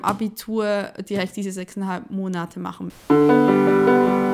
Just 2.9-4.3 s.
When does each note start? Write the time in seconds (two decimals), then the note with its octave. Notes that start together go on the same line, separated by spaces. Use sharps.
3.10 D3
3.29 B3
3.48 G3
3.67 G3
3.87 B3
4.07 G3